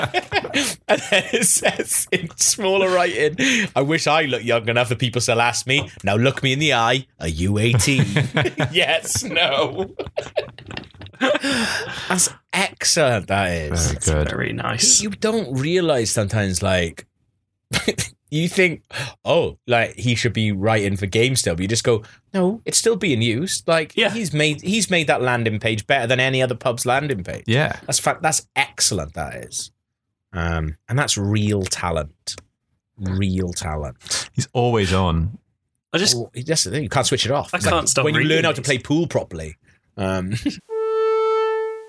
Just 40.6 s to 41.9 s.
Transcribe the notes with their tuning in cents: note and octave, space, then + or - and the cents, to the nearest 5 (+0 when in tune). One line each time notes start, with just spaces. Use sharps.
A4 +5